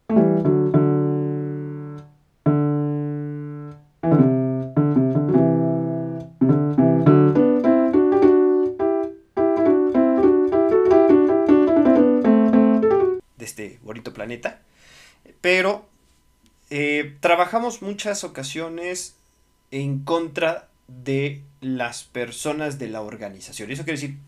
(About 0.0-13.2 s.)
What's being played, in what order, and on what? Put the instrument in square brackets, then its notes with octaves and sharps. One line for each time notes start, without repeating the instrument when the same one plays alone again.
[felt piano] A3
E3 G3
D3 F#3
D3 F#3
D3
E3
D3
C3
D3
C3
D3
F#3
C3 E3
C3
D3
C3 E3
D3 F#3
B3 D4
C4 E4
D4 F#4
G4
D4 F#4
E4 G4
E4 G4
E4
D4 F#4
C4 E4
G4
D4 F#4
E4 G4
F#4 A4
F#4
E4 G4
D4 F#4
E4 G4
D4 F#4
E4
D4
C4 E4
B3 D4
A3 C4
A3 C4
A4
G4
F#4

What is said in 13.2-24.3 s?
de este bonito planeta. Pero eh, trabajamos muchas ocasiones en contra de las personas de la organización. Eso quiere decir